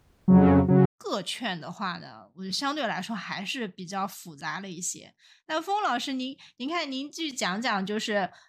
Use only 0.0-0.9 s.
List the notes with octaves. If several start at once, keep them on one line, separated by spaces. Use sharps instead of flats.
F2 C#3 F#3
C#3 F#3